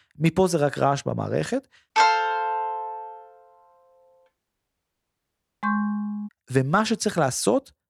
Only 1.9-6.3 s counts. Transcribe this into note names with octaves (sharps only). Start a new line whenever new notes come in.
A4 C5 F5
G#3 C6 C#6 G6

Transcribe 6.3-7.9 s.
ומה שצריך לעשות